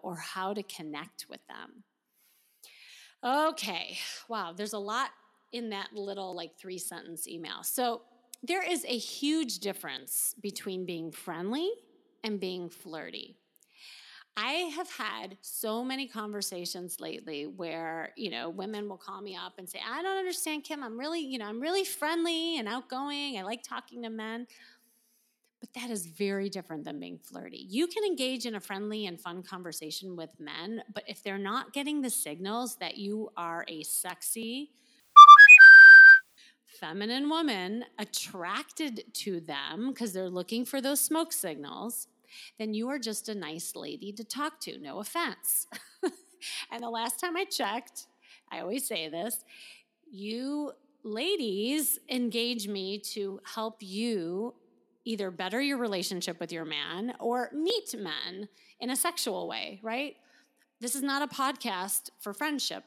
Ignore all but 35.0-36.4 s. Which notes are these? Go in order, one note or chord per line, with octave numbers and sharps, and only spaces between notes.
D6
D6
G#6
D#7
G6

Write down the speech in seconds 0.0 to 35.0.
or how to connect with them. Okay, wow, there's a lot in that little like three sentence email. So there is a huge difference between being friendly and being flirty. I have had so many conversations lately where, you know, women will call me up and say, I don't understand, Kim. I'm really, you know, I'm really friendly and outgoing. I like talking to men. But that is very different than being flirty. You can engage in a friendly and fun conversation with men, but if they're not getting the signals that you are a sexy,